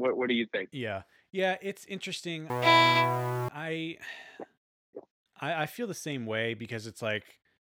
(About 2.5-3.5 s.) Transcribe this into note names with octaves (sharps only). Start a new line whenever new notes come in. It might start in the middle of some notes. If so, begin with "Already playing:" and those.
Already playing: B2
E4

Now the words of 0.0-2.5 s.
What What do you think? Yeah. Yeah, it's interesting.